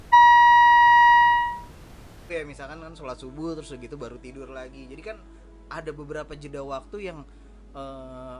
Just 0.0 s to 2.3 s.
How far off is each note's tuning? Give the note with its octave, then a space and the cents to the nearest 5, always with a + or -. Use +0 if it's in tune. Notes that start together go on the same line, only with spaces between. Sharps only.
A#5 +45